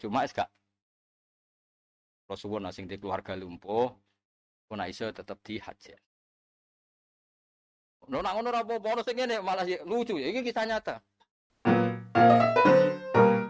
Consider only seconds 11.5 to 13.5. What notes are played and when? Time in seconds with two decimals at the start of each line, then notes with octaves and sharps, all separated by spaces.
11.65 A#2 F#3 B3
12.15 A#2 F3 A#3 F5
12.30 D#5
12.40 E5
12.56 B4
12.65 D3 F#3 B3 C5
13.14 B2 G3 A#3 A#4